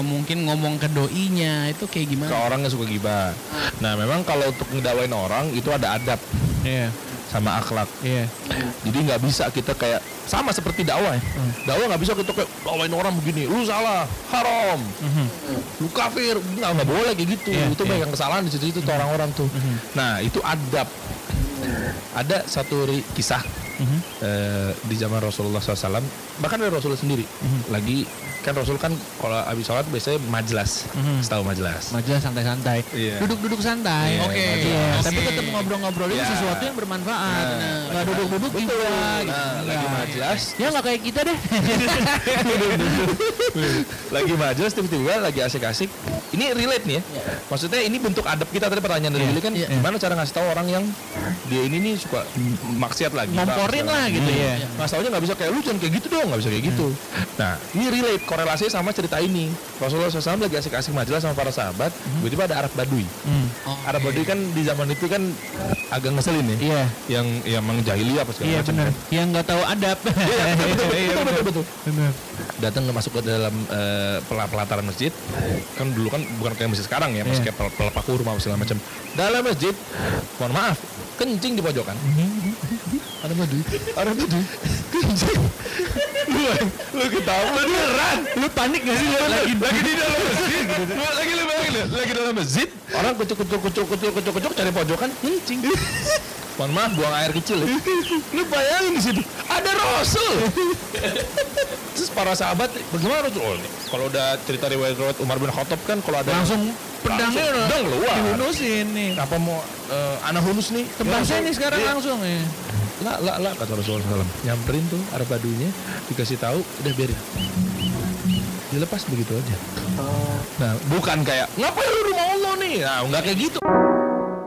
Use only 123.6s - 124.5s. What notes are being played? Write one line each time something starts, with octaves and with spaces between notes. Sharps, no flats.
F#3 B3 D#4 E4 G4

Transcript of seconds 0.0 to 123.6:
mungkin ngomong ke doinya itu kayak Ke gimana? orang yang suka gibah. Nah memang kalau untuk ngedawain orang itu ada adab Iya, sama akhlak. iya. Jadi nggak bisa kita kayak sama seperti dakwah ya. Dakwah nggak bisa kita kayak dawain orang begini, lu salah, haram, lu kafir, nggak nggak boleh kayak gitu. Iya, itu iya. banyak kesalahan di situ itu tuh orang-orang tuh. Nah itu adab. Ada satu kisah Mhm. eh, di zaman Rasulullah SAW, bahkan dari Rasulullah sendiri, lagi kan Rasul kan kalau habis sholat biasanya majelas, setahu majelas. Majelis santai-santai. Iya. Duduk-duduk santai. Iya, Oke. Iya, Oke. tapi tetap ngobrol-ngobrolin Iya. sesuatu yang bermanfaat. Nggak duduk-duduk juga. gitu. Nah, lagi Nggak. majelis, Ya nggak kayak kita deh. lagi majelis tiba-tiba lagi asik-asik. Ini relate nih ya. Maksudnya ini bentuk adab kita tadi pertanyaan dari Iya, Willy kan iya. gimana cara ngasih tahu orang yang dia ini nih suka maksiat lagi. Ngomporin lah gitu ya. Ngasih taunya nggak bisa kayak lu jangan kayak gitu dong, nggak bisa kayak gitu. Nah, ini relate korelasinya sama cerita ini. Rasulullah SAW lagi asik-asik majelis sama para sahabat, tiba-tiba ada Arab Baduy. Arab Baduy kan di zaman itu kan agak ngeselin ya. Iya. Yang yang mengjahili apa segala Iya macam. benar. Yang nggak tahu adab. Iya, betul, betul, Iya, betul, betul, betul. Benar. Datang masuk ke dalam pel- pelataran masjid. Kan dulu kan bukan kayak masjid sekarang ya masih Iya. kayak pel- pelepah kurma segala macam. Dalam masjid mohon maaf kencing di pojokan. Ada madu ada madu kencing. Lu lu ketawa lu beneran. Lu panik gak sih? lagi lagi di dalam masjid. Lu lagi lu, lagi dalam masjid orang kucuk kucuk kucuk kucuk kucuk kucuk cari pojokan kencing mohon maaf buang air kecil ya. lu bayangin di situ ada rasul terus para sahabat bagaimana Rasul oh, ini kalau udah cerita riwayat-riwayat Umar bin Khattab kan kalau ada Langsung pedangnya Langsung pedang keluar. Dihunusin nih. apa mau eh, anak hunus nih Tebasnya Ya, nih sekarang iya. langsung ya. lah lah lah kata Rasulullah SAW nyamperin tuh Arab badunya dikasih tahu udah biarin dilepas begitu aja nah bukan kayak ngapain lu Allah nih. Nah nggak kayak gitu